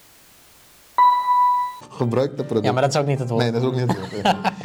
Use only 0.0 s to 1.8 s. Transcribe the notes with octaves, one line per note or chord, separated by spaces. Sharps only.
B5